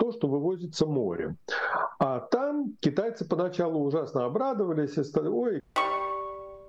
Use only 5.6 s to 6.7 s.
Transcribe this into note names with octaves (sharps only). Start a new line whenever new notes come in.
G3 C#6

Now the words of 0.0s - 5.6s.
то, что вывозится морем. А китайцы поначалу ужасно обрадовались и сказали, ой,